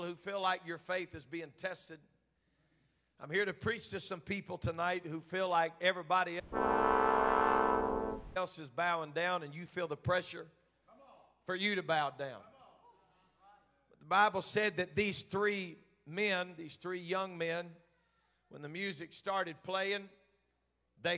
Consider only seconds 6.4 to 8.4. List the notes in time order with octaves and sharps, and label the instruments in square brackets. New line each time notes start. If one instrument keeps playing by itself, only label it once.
[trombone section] C2 A2 A3